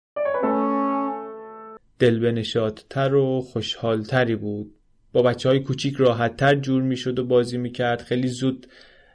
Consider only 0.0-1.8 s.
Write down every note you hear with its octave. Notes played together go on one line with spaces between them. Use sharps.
D5
C#5
B4
A3 C#4 A4